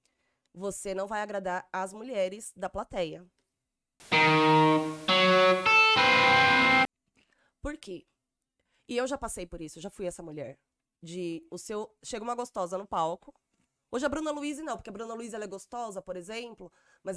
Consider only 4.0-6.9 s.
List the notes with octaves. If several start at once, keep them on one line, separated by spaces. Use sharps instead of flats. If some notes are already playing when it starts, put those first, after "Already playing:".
D#3
F#3
A4
C4 B4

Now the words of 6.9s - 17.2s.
Por quê? E eu já passei por isso, eu já fui essa mulher. De o seu. Chega uma gostosa no palco. Hoje a Bruna Luiz não, porque a Bruna Luiz ela é gostosa, por exemplo, mas